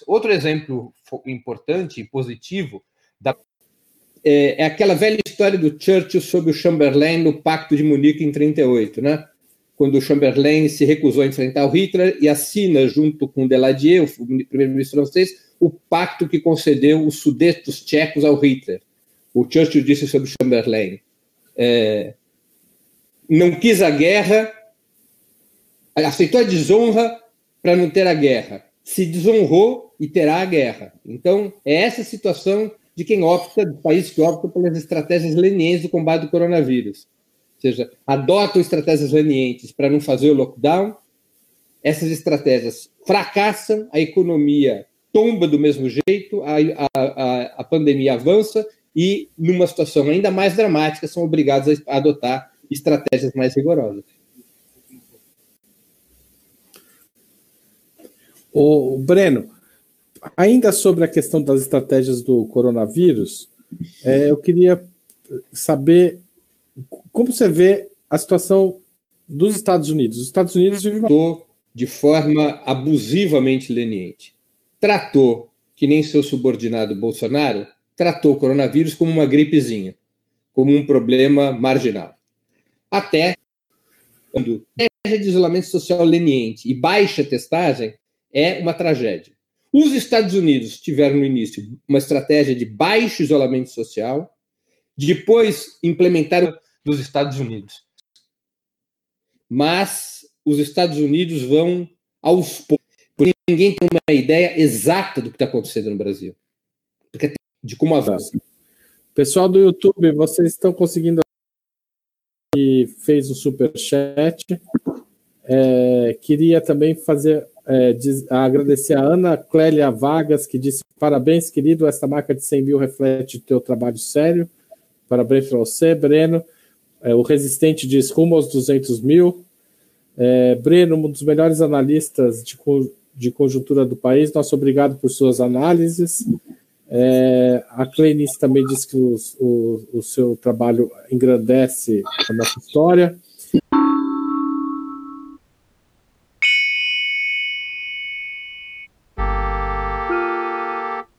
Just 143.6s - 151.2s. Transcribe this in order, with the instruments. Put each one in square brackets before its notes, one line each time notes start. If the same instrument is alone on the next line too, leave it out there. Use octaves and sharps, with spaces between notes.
[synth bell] C#4 D#4 C#6 E6
[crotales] C#7 D#7 F#7
[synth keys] G1 [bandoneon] A#3 G4 A4
[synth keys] F4 F6 D#7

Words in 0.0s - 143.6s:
Outro exemplo importante e positivo da é, é, aquela velha história do Churchill sobre o Chamberlain no Pacto de Munique em 38, né? Quando o Chamberlain se recusou a enfrentar o Hitler e assina, junto com Deladier, o primeiro-ministro francês, o pacto que concedeu os sudetos tchecos ao Hitler. O Churchill disse sobre o Chamberlain: é, não quis a guerra, aceitou a desonra para não ter a guerra. Se desonrou e terá a guerra. Então, é essa situação de quem opta, do país que opta pelas estratégias lenientes do combate do coronavírus. Ou seja, adotam estratégias lenientes para não fazer o lockdown, essas estratégias fracassam, a economia tomba do mesmo jeito, a, a, a, pandemia avança e, numa situação ainda mais dramática, são obrigados a adotar estratégias mais rigorosas. O Breno, ainda sobre a questão das estratégias do coronavírus, é, eu queria saber como você vê a situação dos Estados Unidos. Os Estados Unidos vivem de forma abusivamente leniente. Tratou, que nem seu subordinado Bolsonaro, tratou o coronavírus como uma gripezinha, como um problema marginal. Até quando de isolamento social leniente e baixa testagem é uma tragédia. Os Estados Unidos tiveram no início uma estratégia de baixo isolamento social, depois implementaram nos Estados Unidos. Mas os Estados Unidos vão aos poucos, porque ninguém tem uma ideia exata do que está acontecendo no Brasil, porque de como avança. Pessoal do YouTube, vocês estão conseguindo e fez o super chat. É, queria também fazer é, diz, agradecer a Ana Clélia Vargas, que disse: Parabéns, querido, esta marca de 100 mil reflete o teu trabalho sério. Parabéns para você, Breno. É, o Resistente diz: rumo aos 200 mil. É, Breno, um dos melhores analistas de, de conjuntura do país, nosso obrigado por suas análises. É, a Clenice também diz que o, o seu trabalho engrandece a nossa história.